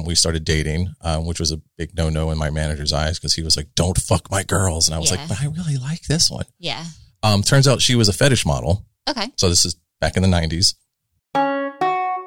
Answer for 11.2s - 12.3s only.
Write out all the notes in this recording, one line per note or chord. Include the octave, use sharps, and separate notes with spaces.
C#4
F#4